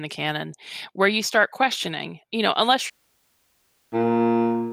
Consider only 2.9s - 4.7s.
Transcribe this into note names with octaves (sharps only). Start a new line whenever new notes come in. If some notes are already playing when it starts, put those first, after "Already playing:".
A#2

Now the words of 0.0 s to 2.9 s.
the canon where you start questioning, you know, unless